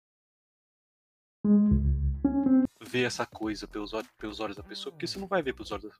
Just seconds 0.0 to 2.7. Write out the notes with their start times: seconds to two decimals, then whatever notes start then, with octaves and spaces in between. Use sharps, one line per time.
1.45 G#3
1.71 C#2
2.25 C#4
2.46 C4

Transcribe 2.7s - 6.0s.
ver essa coisa pelos, pelos olhos da pessoa, porque você não vai ver pelos olhos